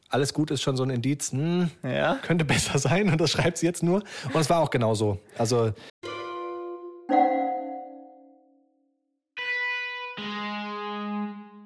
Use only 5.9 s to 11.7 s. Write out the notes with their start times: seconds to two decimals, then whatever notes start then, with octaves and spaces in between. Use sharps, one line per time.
6.03 F4 B4 D5
7.09 C#4 D#4 C5 D5 F5 F#5
9.39 B4
10.18 G#3